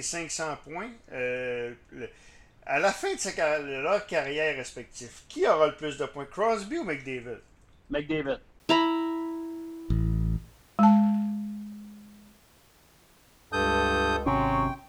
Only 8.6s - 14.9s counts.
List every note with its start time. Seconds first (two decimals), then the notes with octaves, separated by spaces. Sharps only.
8.69 E4 A#5 B5
9.90 A1
10.79 G#3 A5
13.53 C#2 G2 A4 D#6 G6
14.26 G#1 C3 F#3 C#4 G5 C6 C#6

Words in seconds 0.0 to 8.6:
500 points. Euh, à la fin de, sa, leur carrière respective, qui aura le plus de points, Crosby ou McDavid? McDavid.